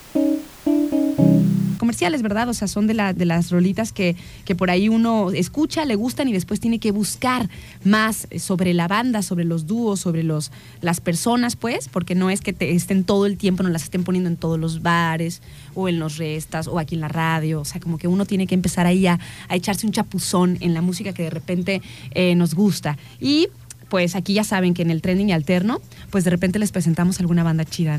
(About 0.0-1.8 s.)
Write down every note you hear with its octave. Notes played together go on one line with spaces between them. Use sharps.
C#4 D#4
D4 E4
C#4 D#4
C3 E3 G3 C#4 D#4